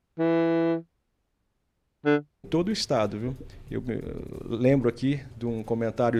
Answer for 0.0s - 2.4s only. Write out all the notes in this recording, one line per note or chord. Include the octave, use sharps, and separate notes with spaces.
E3
D3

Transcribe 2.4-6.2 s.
todo o estado, viu? Eu, eu lembro aqui de um comentário